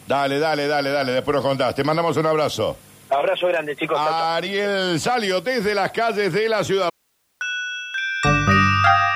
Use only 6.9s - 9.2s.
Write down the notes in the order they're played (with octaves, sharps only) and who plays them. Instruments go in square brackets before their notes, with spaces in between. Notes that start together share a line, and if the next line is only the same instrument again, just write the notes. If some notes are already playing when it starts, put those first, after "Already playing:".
[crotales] F#6 E7
G6 D7
[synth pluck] G#1 D3 A#6 [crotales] D6 E7
[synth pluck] G2 [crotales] D#6 A#6 D7
[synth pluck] F5 G5 [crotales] G#6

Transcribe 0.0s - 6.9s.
Dale, dale, dale, dale. Después nos contás. Te mandamos un abrazo. Abrazo grande, chicos. Ariel Salio, desde las calles de la ciudad.